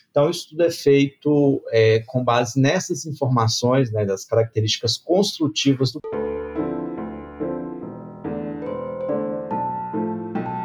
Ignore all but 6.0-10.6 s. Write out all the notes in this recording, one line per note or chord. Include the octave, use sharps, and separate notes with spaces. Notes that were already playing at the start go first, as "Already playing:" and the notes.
A4
D2 B4
D3 F3 C4 E4
D2
D3 F3 C4 E4
E1
E2 D3 A3 D4
B4
E1 C5
C5
E2 D3 A3 D4 D5
B1 A5
A2 F3 A3
B1 G5
A5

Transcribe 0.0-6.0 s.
Então, isso tudo é feito é, com base nessas informações, né, das características construtivas do